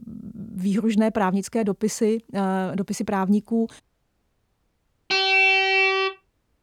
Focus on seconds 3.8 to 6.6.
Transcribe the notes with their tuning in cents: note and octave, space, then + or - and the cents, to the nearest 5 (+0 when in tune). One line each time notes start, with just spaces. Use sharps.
G4 -35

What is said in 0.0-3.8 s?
výhružné právnické dopisy, eh, dopisy právníků